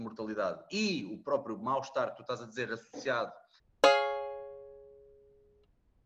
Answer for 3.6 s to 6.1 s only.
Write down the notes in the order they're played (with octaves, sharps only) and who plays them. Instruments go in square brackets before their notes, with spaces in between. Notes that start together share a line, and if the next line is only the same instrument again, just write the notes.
[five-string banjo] G#4 C#5 F5